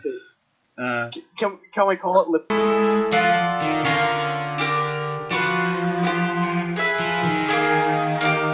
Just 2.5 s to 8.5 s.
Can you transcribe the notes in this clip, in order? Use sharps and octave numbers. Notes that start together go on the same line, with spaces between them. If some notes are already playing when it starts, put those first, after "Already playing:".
Already playing: G#3 A3 E4 A4
F3 F4 A4 D5 F#5
D#3
D3 C#4 F4 A#4
D4 G4 A#4
F3 D4 F#4 B4
B3 E4 G4 C5
G#4 B4 E5
F3
D#3
A#3 D#4 G#4
A#3 D#4 G4